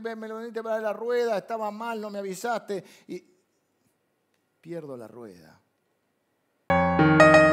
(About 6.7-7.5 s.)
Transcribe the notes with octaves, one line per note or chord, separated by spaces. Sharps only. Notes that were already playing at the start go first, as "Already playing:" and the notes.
Already playing: F2 C#5
D#3
D#5
D#5